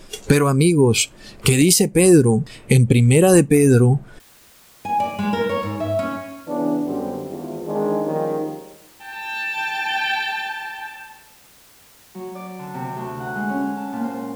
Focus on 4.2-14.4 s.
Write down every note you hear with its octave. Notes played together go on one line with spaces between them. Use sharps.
G#5
D5
G#3
A#4
C#5
G#2
E5
C#4
C#3 E3 B3 C#4 D4
F#2 D3 G3 B3 C4
G#1 E2 F3
D#3 E3 G#3 C4 D4
D#3 F3 G3 G#3 A#3 C#4
G5 A5
F#3
D5
D3
C3
D2
F#5
G#3
C#4
A5
A#2
C5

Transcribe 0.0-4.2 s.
Pero amigos, ¿qué dice Pedro en Primera de Pedro